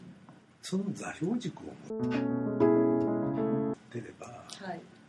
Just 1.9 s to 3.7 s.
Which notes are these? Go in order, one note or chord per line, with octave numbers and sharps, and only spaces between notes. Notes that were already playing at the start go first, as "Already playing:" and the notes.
Already playing: A3
B2
C#4
B2
G#3
B2 E4 G#4
C#4
B2
G#3
C#3
A3
C#3